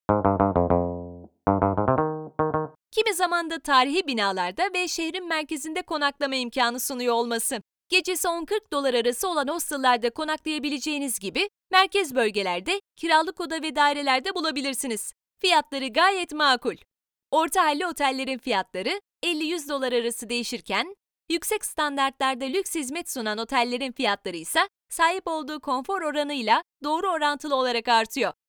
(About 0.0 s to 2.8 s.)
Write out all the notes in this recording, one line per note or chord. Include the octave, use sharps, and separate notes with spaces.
G#2
G2
G2
F2
F2
G2
G2
G#2
C3
D#3
D#3
D#3